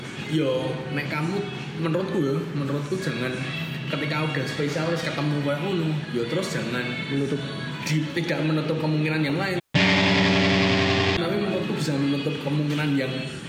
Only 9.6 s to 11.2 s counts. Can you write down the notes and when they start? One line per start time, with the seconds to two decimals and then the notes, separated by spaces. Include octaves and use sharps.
9.75 F#2 G3